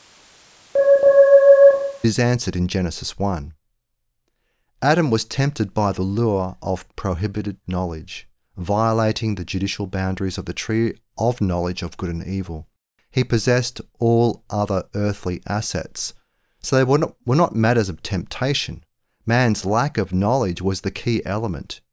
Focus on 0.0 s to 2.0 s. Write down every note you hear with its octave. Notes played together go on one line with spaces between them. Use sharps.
C#5
C#5